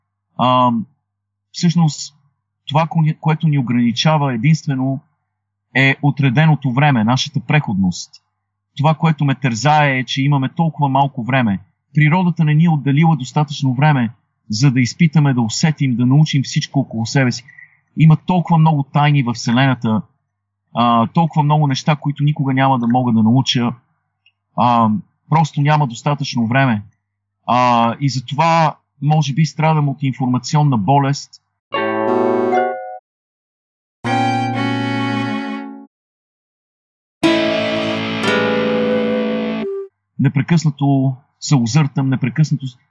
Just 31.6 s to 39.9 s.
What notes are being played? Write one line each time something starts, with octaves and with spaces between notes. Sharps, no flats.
A2 G4 A4 C#5
B2
C5 D#5 F#5
A#2 B3 C#4 G5
A3 C#4 F#4
A3 C#4 E4 D#5
G3 G#3 B4
G4